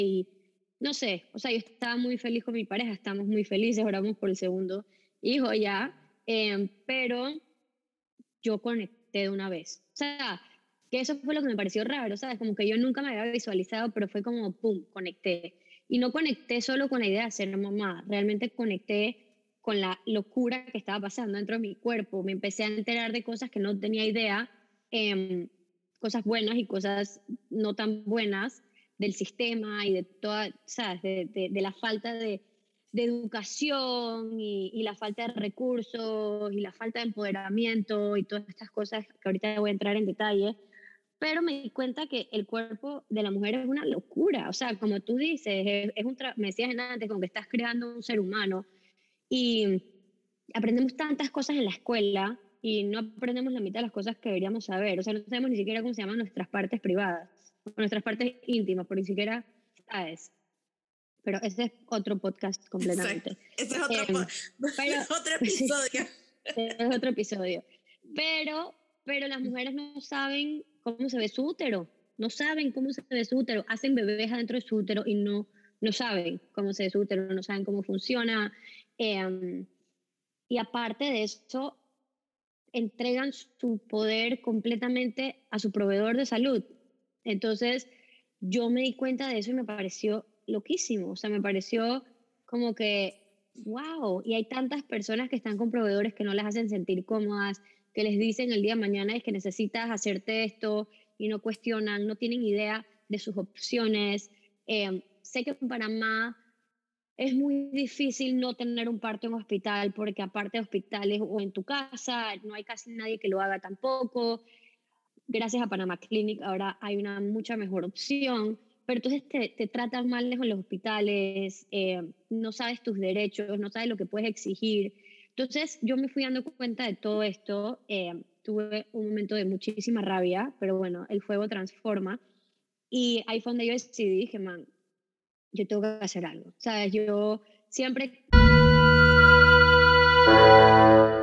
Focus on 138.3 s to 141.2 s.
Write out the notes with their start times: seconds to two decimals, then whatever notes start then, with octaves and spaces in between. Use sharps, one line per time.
138.33 D#2 B4 F6
140.26 A2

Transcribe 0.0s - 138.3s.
y no sé, o sea, yo estaba muy feliz con mi pareja, estamos muy felices, oramos por el segundo hijo ya, em, pero yo conecté de una vez. O sea, Que eso fue lo que me pareció raro, ¿sabes? Como que yo nunca me había visualizado, pero fue como, ¡pum!, conecté. Y no conecté solo con la idea de ser mamá, realmente conecté con la locura que estaba pasando dentro de mi cuerpo. Me empecé a enterar de cosas que no tenía idea, eh, cosas buenas y cosas no tan buenas del sistema y de toda, ¿sabes? De, de, la falta de, de educación y, y, la falta de recursos y la falta de empoderamiento y todas estas cosas que ahorita voy a entrar en detalle. Pero me di cuenta que el cuerpo de la mujer es una locura. O sea, como tú dices, es, es un me decías antes, como que estás creando un ser humano y aprendemos tantas cosas en la escuela y no aprendemos la mitad de las cosas que deberíamos saber. O sea, no sabemos ni siquiera cómo se llaman nuestras partes privadas, o nuestras partes íntimas, por ni siquiera sabes. Pero ese es otro podcast completamente. Ese es otro, eh, pero, otro episodio. es otro episodio. Pero, pero las mujeres no saben cómo se ve su útero. No saben cómo se ve su útero. Hacen bebés adentro de su útero y no, no saben cómo se ve su útero, no saben cómo funciona. Eh, y aparte de eso, entregan su poder completamente a su proveedor de salud. Entonces, yo me di cuenta de eso y me pareció loquísimo, o sea, me pareció como que, wow, y hay tantas personas que están con proveedores que no las hacen sentir cómodas, que les dicen el día de mañana es que necesitas hacerte esto y no cuestionan, no tienen idea de sus opciones. Eh, sé que en Panamá es muy difícil no tener un parto en hospital porque aparte de hospitales o en tu casa, no hay casi nadie que lo haga tampoco. Gracias a Panamá Clinic ahora hay una mucha mejor opción, pero entonces te, te tratas mal en los hospitales, eh, no sabes tus derechos, no sabes lo que puedes exigir. Entonces yo me fui dando cuenta de todo esto, eh, tuve un momento de muchísima rabia, pero bueno, el fuego transforma. Y ahí fue donde yo decidí, dije, man, yo tengo que hacer algo. ¿Sabes? Yo siempre